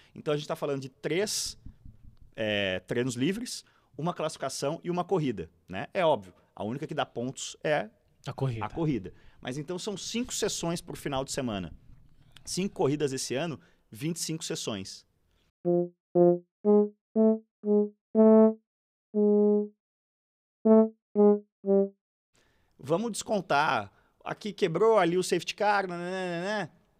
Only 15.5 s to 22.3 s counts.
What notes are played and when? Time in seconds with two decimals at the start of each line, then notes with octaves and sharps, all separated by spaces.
15.65 F3
16.15 F3
16.65 G#3
17.15 A3
17.66 G#3
18.16 A3
19.15 G#3
20.66 A3
21.16 G#3
21.66 G3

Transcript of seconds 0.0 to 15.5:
Então a gente está falando de três é, treinos livres, uma classificação e uma corrida, né? É óbvio. A única que dá pontos é A corrida. a corrida. Mas então são cinco sessões por final de semana. Cinco corridas esse ano, 25 sessões.